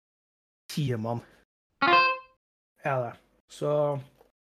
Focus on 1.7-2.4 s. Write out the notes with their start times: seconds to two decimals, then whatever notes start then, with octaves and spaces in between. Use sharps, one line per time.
1.82 C#4
1.87 F4
1.93 C5